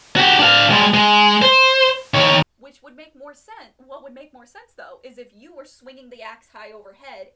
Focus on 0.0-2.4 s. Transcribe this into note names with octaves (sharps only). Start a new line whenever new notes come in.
F#4 G4
D4 F5
G3 G#3
G#3
C5
D#3 C#5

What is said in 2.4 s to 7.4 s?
which would make more sense. What would make more sense though is if you were swinging the axe high overhead